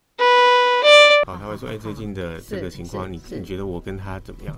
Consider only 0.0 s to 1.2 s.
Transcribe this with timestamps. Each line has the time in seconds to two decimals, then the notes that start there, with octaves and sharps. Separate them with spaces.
0.19 B4
0.83 D5